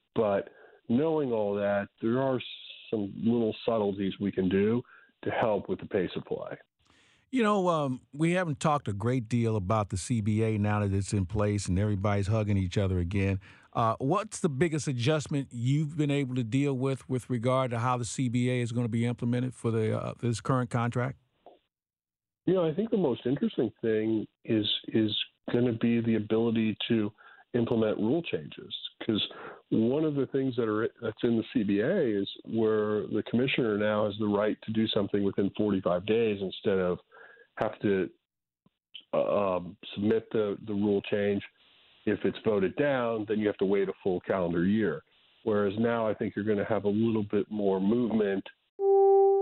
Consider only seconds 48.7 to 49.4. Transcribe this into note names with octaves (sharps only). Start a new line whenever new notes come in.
G4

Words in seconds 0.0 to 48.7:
But knowing all that, there are some little subtleties we can do to help with the pace of play. You know, um, we haven't talked a great deal about the CBA now that it's in place and everybody's hugging each other again. Uh, what's the biggest adjustment you've been able to deal with with regard to how the CBA is going to be implemented for the uh, this current contract? You know, I think the most interesting thing is is going to be the ability to implement rule changes because one of the things that are that's in the CBA is where the commissioner now has the right to do something within 45 days instead of have to uh, um, submit the, the rule change. If it's voted down, then you have to wait a full calendar year. Whereas now I think you're going to have a little bit more movement